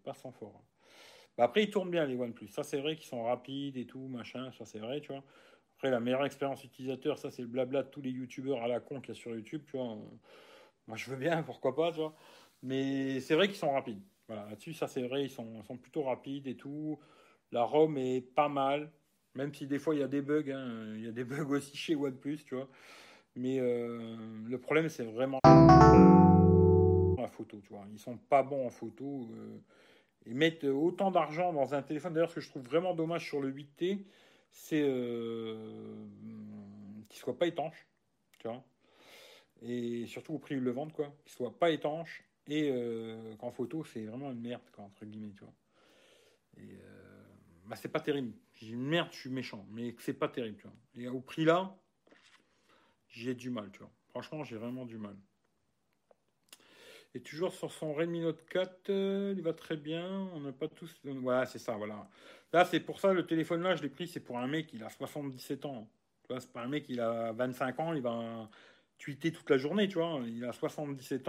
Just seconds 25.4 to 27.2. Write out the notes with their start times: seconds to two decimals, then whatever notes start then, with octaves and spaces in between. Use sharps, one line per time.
25.44 D2 C3 E3 E4 G4
25.56 E4
25.69 F#4
25.81 F#4 A4
25.93 F#2 E3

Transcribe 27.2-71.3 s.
la photo, tu vois. Ils sont pas bons en photo. Euh, ils mettent autant d'argent dans un téléphone. D'ailleurs, ce que je trouve vraiment dommage sur le 8T, c'est euh, qu'il soit pas étanche, tu vois. Et surtout au prix où le vendent, quoi. Qu'il soit pas étanche et euh, qu'en photo, c'est vraiment une merde, entre guillemets, tu vois. Et bah, c'est pas terrible. J'ai une merde, je suis méchant, mais c'est pas terrible, tu vois. Et au prix là, j'ai du mal, tu vois. Franchement, j'ai vraiment du mal. Et toujours sur son Redmi Note 4, euh, il va très bien. On n'a pas tous. Voilà, c'est ça, voilà. Là, c'est pour ça, le téléphone là, je l'ai pris, c'est pour un mec, il a 77 ans. Tu vois, c'est pas un mec, il a 25 ans, il va tweeter toute la journée, tu vois. Il a 77